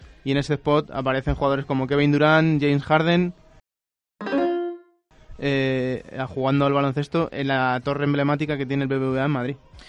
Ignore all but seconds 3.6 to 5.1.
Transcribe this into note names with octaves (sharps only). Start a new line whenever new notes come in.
G#3
G4
C#4
F4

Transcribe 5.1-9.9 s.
eh, jugando al baloncesto en la torre emblemática que tiene el BBVA en Madrid.